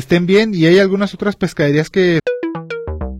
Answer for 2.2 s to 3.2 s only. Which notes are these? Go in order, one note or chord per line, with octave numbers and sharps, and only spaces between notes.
B4
E4
E3
A#4
D#2
C2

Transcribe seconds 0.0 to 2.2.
estén bien. Y hay algunas otras pescaderías que